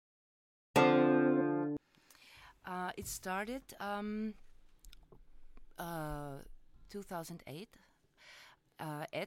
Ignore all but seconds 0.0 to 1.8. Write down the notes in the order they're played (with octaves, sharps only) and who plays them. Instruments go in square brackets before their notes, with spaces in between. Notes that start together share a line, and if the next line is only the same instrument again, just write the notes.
[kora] D3 D4 F5 [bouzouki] F3 [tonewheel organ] C4